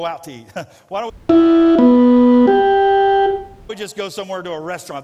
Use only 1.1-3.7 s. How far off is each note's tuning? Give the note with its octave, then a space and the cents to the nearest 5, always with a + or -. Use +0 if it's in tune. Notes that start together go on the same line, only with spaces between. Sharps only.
E4 +10
B3 -5
G4 +5